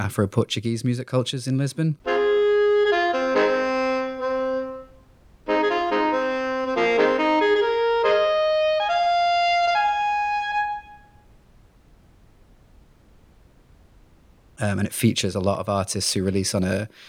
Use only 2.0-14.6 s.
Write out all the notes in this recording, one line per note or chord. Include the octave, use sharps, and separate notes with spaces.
C4 F4 G#4
G#4
F4
C4
D#3 G#3 C4
C4
G#3 C4 D#4
G#4
F4
G#3 C4 D#4
C4
C4
F3 A#3
D#3 G#3 C4
D#4
G#4
G#4
A#4
G#4 C5 D#5
G#5
F5
F5
G#5
G#5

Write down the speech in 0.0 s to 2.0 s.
Afro-Portuguese music cultures in Lisbon,